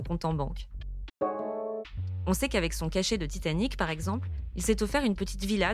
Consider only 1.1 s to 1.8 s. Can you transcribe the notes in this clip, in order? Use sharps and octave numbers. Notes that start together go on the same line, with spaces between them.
G#3 D#4 A4 C#5 F#5
A3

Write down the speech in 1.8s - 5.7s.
On sait qu'avec son cachet de Titanic, par exemple, il s'est offert une petite villa